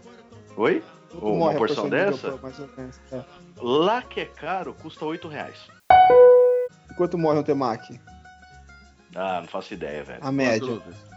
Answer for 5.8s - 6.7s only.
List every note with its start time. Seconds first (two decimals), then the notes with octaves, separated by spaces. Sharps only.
5.90 F#5
6.10 B4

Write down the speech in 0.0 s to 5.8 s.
Oi? Quanto Uma morre porção de dessa? mais ou menos? É. Lá que é caro, custa 8 reais.